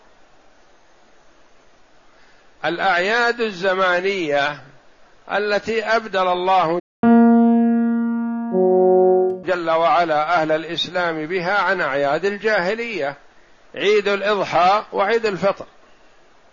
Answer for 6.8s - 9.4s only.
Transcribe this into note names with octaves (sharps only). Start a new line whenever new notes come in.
A#3
F#3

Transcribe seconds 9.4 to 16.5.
جل وعلا أهل الإسلام بها عن أعياد الجاهلية. عيد الإضحى وعيد الفطر.